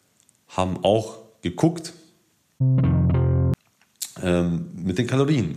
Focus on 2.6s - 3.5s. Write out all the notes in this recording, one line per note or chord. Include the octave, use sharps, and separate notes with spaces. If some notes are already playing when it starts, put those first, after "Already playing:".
Already playing: C3
F3
F2 D#3
D#3
C3 F3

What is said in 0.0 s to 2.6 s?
haben auch geguckt